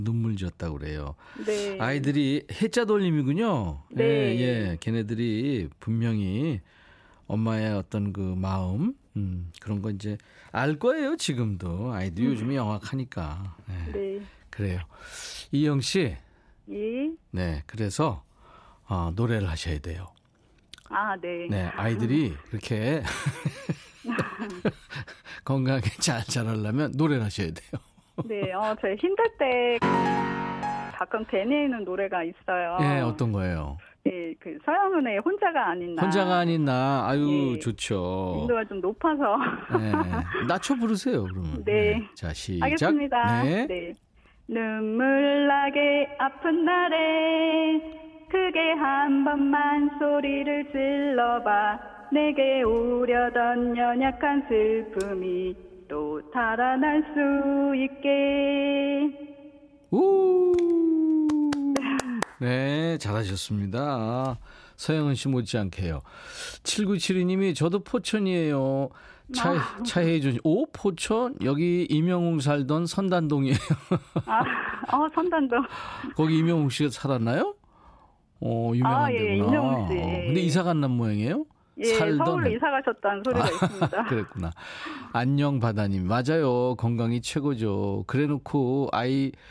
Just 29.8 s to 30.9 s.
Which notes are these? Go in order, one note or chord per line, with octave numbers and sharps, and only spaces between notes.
F2 C#3 F#3 A#3 B5
A#5
G#5
A#5
G#5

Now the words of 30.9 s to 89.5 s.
가끔 되뇌이는 노래가 있어요. 네, 어떤 거예요? 네, 그 서영은의 혼자가 아닌 나. 혼자가 아닌 나. 아유, 네. 좋죠. 인도가 좀 높아서. 네. 낮춰 부르세요, 그러면. 네. 네. 자, 시작. 알겠습니다. 네. 네. 눈물 나게 아픈 날에 크게 한 번만 소리를 질러봐. 내게 오려던 연약한 슬픔이 또 달아날 수 있게. 우! 네, 잘하셨습니다. 서영은 씨 못지않게요. 7972님이 저도 포천이에요. 차, 아. 차혜준 씨. 오, 포천? 여기 이명웅 살던 선단동이에요. 아, 어, 선단동. 거기 이명웅 씨가 살았나요? 어, 유명한 아, 예, 데구나. 이명웅 씨. 근데 이사 간남 모양이에요? 예, 살던 서울로 이사 가셨다는 소리가 아, 있습니다. 그랬구나. 안녕 바다님 맞아요. 건강이 최고죠. 그래 놓고 아이